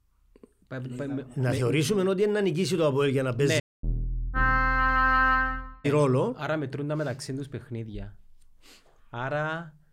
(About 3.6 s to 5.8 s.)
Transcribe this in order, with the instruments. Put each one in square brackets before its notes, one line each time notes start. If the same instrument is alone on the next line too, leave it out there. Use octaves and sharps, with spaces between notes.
[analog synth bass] E1
[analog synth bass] E1 [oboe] C4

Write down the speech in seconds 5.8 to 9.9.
Ναι, ρόλο. Άρα μετρούν τα μεταξύ τους παιχνίδια. Άρα